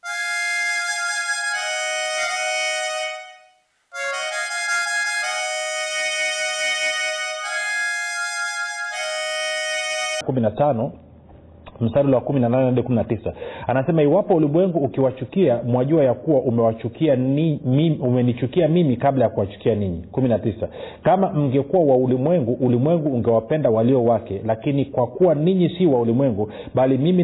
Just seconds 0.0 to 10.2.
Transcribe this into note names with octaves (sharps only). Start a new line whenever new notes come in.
F5 G#5
G#5
D#5 F#5
F5
D#5 F#5
C#5 F5
D#5 F#5
F5 G#5
F5 G#5
F5 G#5
F5 G#5
F5 G#5
D#5 F#5
F5 G#5
D#5 F#5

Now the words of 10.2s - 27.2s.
kumi na tano mstari wa kumi na nane hadi kumi na tisa. Anasema iwapo ulimwengu ukiwachukia mwajua ya kuwa umewachukia ni, mimi, umenichukia mimi kabla ya kuwachukia ninyi. kumi na tisa. Kama mngekuwa wa ulimwengu ulimwengu ungewapenda walio wake. Lakini kwa kuwa ninyi si wa ulimwengu bali mimi